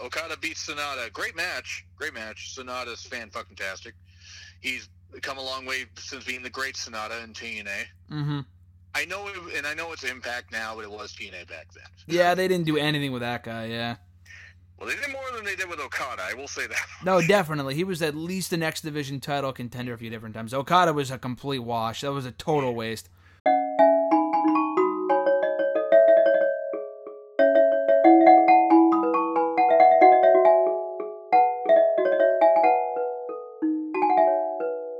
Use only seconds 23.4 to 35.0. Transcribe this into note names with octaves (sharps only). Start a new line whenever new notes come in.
C#4 D#5 F#5
C#4 E5 G#5
D#4 G#5 B5
G#5 B5
D#4 B5
A5 C#6
F#4 B5 D#6
C#5 G#5 B5
C#5
C#5 D#5
C#5
A4 D#5
C#5 E5
C#5 E5
D#5
C#5
D#5
C#5
G#4
G#4
C#4 C#5 E5
C#5 E5
C#5
C#5 E5
E4 D#5 F#5
E5
D#5 F#5
G#4
F#5 A5
E4 G#5 B5
B5 D#6
B4
A5 C#6
B4 G#5 B5
F#5 A5
B4 E5
D#5 F#5
E5
F#4 D#5 F#5
D#5
C#5 E5
F#4
E5 G#5
G#4
G#4
B4 F#5 A5
G#4 E5
D#5
F#4 D#5
C#5
D#5
C#5 E5
C#5
E5 G#5
G#5
B4 F#5 A5
B4
A4
D#4
F#4 A5
G#5
F#5
E5 G#5
C#5
B4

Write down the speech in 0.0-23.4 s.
Okada beats Sanada. Great match. Great match. Sanada's fan fucking tastic. He's come a long way since being the great Sonata in TNA. hmm I know, it, and I know it's Impact now, but it was TNA back then. Yeah, they didn't do anything with that guy. Yeah. Well, they did more than they did with Okada. I will say that. No, definitely. He was at least the X Division title contender a few different times. Okada was a complete wash. That was a total waste.